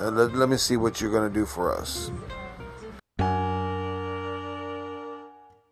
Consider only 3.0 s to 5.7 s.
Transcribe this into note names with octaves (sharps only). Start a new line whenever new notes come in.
F#2 D4 A#4 F#5 G#5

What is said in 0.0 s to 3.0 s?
And let, let me see what you're going to do for us.